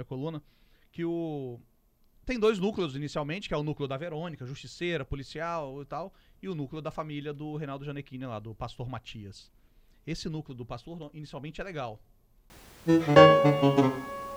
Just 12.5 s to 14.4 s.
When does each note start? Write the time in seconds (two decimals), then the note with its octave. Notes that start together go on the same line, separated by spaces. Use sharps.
12.88 E3
13.07 D3
13.16 D#3 C#5
13.44 D3
13.62 C#3
13.77 C#3
13.81 C3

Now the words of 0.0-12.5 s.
coluna, que o. Tem dois núcleos inicialmente, que é o núcleo da Verônica, justiceira, policial e tal, e o núcleo da família do Reinaldo Janequini lá, do pastor Matias. Esse núcleo do pastor inicialmente é legal.